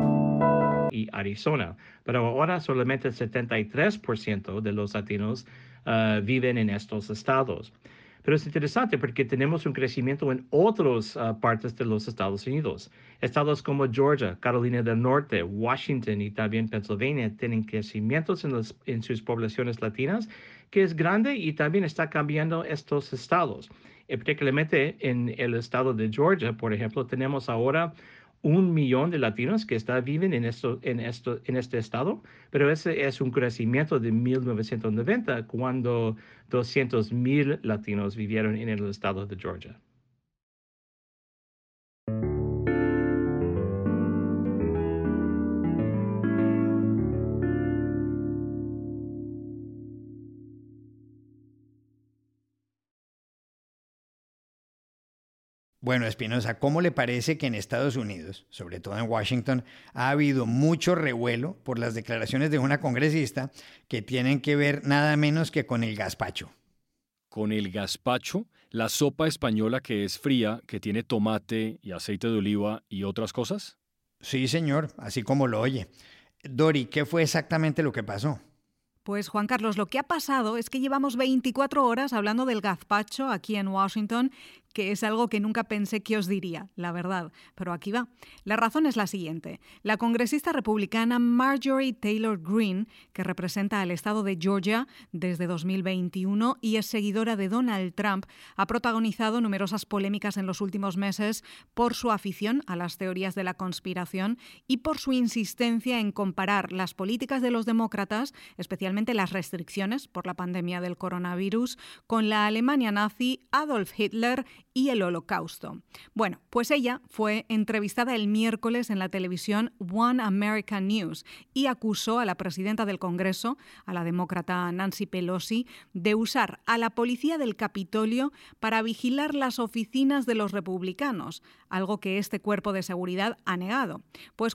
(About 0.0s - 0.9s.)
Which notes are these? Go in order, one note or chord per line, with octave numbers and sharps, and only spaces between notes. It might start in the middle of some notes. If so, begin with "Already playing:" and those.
Already playing: E2 D3 A3 D4 E5
B4 E5
B4 E5
E5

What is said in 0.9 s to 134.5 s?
y Arizona. Pero ahora solamente el 73% de los latinos uh, viven en estos estados. Pero es interesante porque tenemos un crecimiento en otras uh, partes de los Estados Unidos. Estados como Georgia, Carolina del Norte, Washington y también Pennsylvania tienen crecimientos en, en sus poblaciones latinas que es grande y también está cambiando estos estados. Y particularmente en el estado de Georgia, por ejemplo, tenemos ahora un millón de latinos que está, viven en, esto, en, esto, en este estado, pero ese es un crecimiento de 1990, cuando 200 mil latinos vivieron en el estado de Georgia. Bueno, Espinosa, ¿cómo le parece que en Estados Unidos, sobre todo en Washington, ha habido mucho revuelo por las declaraciones de una congresista que tienen que ver nada menos que con el gazpacho? Con el gazpacho, la sopa española que es fría, que tiene tomate y aceite de oliva y otras cosas? Sí, señor, así como lo oye. Dori, ¿qué fue exactamente lo que pasó? Pues Juan Carlos, lo que ha pasado es que llevamos 24 horas hablando del gazpacho aquí en Washington que es algo que nunca pensé que os diría, la verdad, pero aquí va. La razón es la siguiente. La congresista republicana Marjorie Taylor Greene, que representa al estado de Georgia desde 2021 y es seguidora de Donald Trump, ha protagonizado numerosas polémicas en los últimos meses por su afición a las teorías de la conspiración y por su insistencia en comparar las políticas de los demócratas, especialmente las restricciones por la pandemia del coronavirus, con la Alemania nazi, Adolf Hitler y el Holocausto. Bueno, pues ella fue entrevistada el miércoles en la televisión One American News y acusó a la presidenta del Congreso, a la demócrata Nancy Pelosi, de usar a la policía del Capitolio para vigilar las oficinas de los republicanos, algo que este cuerpo de seguridad ha negado. Pues